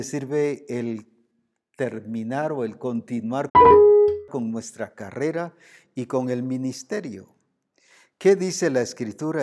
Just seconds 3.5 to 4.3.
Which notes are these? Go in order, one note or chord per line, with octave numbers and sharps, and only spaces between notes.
B5
A#4
B5
G#4